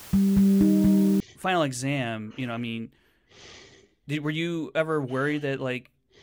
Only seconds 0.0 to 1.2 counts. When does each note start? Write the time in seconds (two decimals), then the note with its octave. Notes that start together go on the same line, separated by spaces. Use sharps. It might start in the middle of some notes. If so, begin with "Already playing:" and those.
0.13 G3
0.37 G3
0.61 D#4
0.84 G3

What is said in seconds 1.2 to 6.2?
final exam, you know, I mean, did, were you ever worried that like